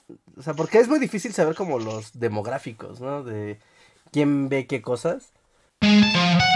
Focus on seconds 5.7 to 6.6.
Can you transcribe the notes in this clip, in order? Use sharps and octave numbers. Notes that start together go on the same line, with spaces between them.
G#3
A5
F3
F#5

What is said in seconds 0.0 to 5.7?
o sea, porque es muy difícil saber como los demográficos, ¿no? De quién ve qué cosas.